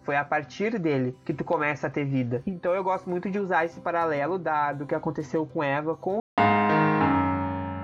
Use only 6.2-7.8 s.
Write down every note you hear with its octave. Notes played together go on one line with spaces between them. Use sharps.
G#2 F5
D#3
F#2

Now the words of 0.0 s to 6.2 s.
Foi a partir dele que tu começa a ter vida. Então eu gosto muito de usar esse paralelo da, do que aconteceu com Eva com